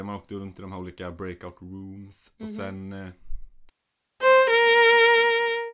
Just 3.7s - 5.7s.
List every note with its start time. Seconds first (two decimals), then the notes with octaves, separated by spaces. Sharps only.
4.22 C5
4.50 A#4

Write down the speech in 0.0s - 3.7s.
Man åkte runt i de här olika breakout rooms. Och Mhm. sen eh,